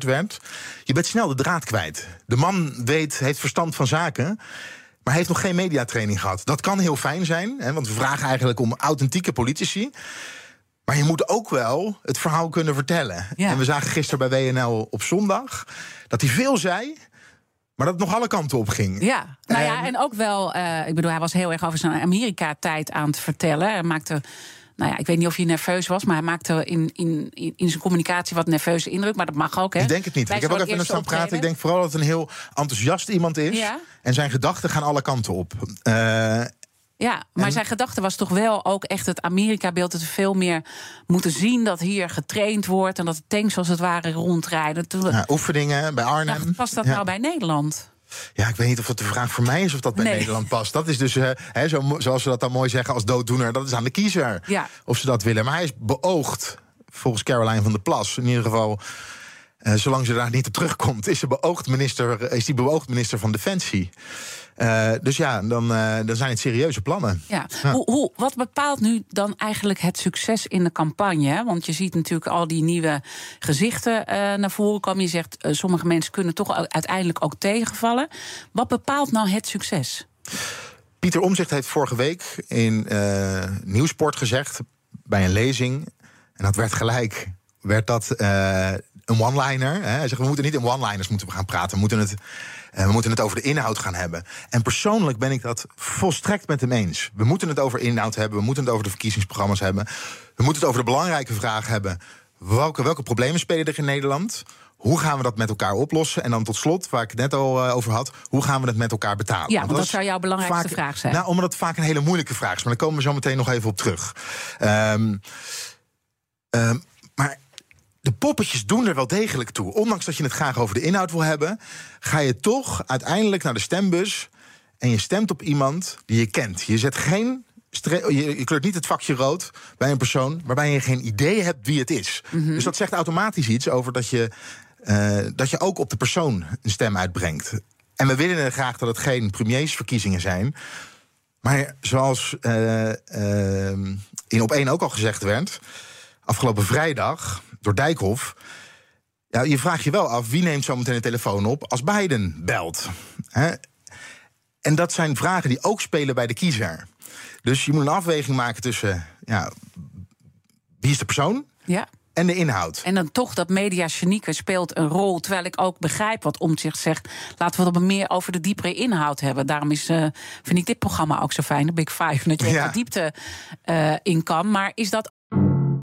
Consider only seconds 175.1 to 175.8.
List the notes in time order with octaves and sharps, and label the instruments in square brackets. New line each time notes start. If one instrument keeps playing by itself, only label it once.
[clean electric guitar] C#2 C#3 F3 A3 [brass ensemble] G2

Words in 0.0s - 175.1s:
werd. Je bent snel de draad kwijt. De man weet, heeft verstand van zaken. Maar heeft nog geen mediatraining gehad. Dat kan heel fijn zijn, hè, want we vragen eigenlijk om authentieke politici. Maar je moet ook wel het verhaal kunnen vertellen. Ja. En we zagen gisteren bij WNL op zondag dat hij veel zei, maar dat het nog alle kanten op ging. Ja, nou ja, En- en ook wel, eh, ik bedoel, hij was heel erg over zijn Amerika-tijd aan het vertellen. Hij maakte, nou ja, ik weet niet of hij nerveus was, maar hij maakte in, in, in zijn communicatie wat nerveuze indruk. Maar dat mag ook, hè? Ik denk het niet. Ik heb ook even met hem praten. Ik denk vooral dat het een heel enthousiast iemand is. Ja. En zijn gedachten gaan alle kanten op. Eh, Ja, maar En- zijn gedachte was toch wel ook echt het Amerika-beeld. Dat we veel meer moeten zien dat hier getraind wordt. En dat de tanks als het ware rondrijden. Toen, ja, oefeningen bij Arnhem. dacht, past dat ja. nou bij Nederland? Ja, ik weet niet of het de vraag voor mij is of dat bij Nee. Nederland past. Dat is dus, eh, hè, zo, zoals ze dat dan mooi zeggen als dooddoener, dat is aan de kiezer. Ja. Of ze dat willen. Maar hij is beoogd, volgens Caroline van der Plas. In ieder geval, eh, zolang ze daar niet op terugkomt, is, ze beoogd minister, is die beoogd minister van Defensie. Eh, dus ja, dan, eh, dan zijn het serieuze plannen. Ja. Ja. Hoe, hoe, wat bepaalt nu dan eigenlijk het succes in de campagne? hè? Want je ziet natuurlijk al die nieuwe gezichten naar voren komen. Je zegt, sommige mensen kunnen toch uiteindelijk ook tegenvallen. Wat bepaalt nou het succes? Pieter Omzicht heeft vorige week in Nieuwsport gezegd, bij een lezing, en dat werd gelijk, werd dat eh, een one-liner. Hij zegt, we moeten niet in one-liners moeten we gaan praten, we moeten, het, eh, we moeten het over de inhoud gaan hebben. En persoonlijk ben ik dat volstrekt met hem eens. We moeten het over inhoud hebben, we moeten het over de verkiezingsprogramma's hebben, we moeten het over de belangrijke vraag hebben. Welke, welke problemen spelen er in Nederland? Hoe gaan we dat met elkaar oplossen? En dan tot slot, waar ik het net al eh, over had, hoe gaan we het met elkaar betalen? Ja, want dat zou jouw belangrijkste vaak- vraag zijn. Nou, omdat het vaak een hele moeilijke vraag is. Maar daar komen we zo meteen nog even op terug. Maar de poppetjes doen er wel degelijk toe. Ondanks dat je het graag over de inhoud wil hebben, ga je toch uiteindelijk naar de stembus en je stemt op iemand die je kent. Je zet geen. Je, kleurt niet het vakje rood bij een persoon waarbij je geen idee hebt wie het is. Dus dat zegt automatisch iets over dat je, eh, dat je ook op de persoon een stem uitbrengt. En we willen graag dat het geen premiersverkiezingen zijn. Maar zoals eh, eh, in op één ook al gezegd werd, afgelopen vrijdag door Dijkhoff. Ja, je vraagt je wel af wie neemt zo meteen de telefoon op als Biden belt. Hè? En dat zijn vragen die ook spelen bij de kiezer. Dus je moet een afweging maken tussen ja, wie is de persoon Ja. En de inhoud. En dan toch dat media genieke speelt een rol. Terwijl ik ook begrijp wat Omtzigt zegt. Laten we het meer over de diepere inhoud hebben. Daarom is, eh, vind ik dit programma ook zo fijn, de Big Five. Dat je Ja. de diepte eh, in kan. Maar is dat